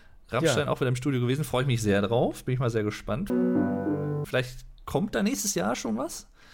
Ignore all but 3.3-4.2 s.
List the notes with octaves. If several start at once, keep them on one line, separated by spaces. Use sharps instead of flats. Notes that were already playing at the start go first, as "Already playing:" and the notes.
Already playing: F#3 B3
G2
D3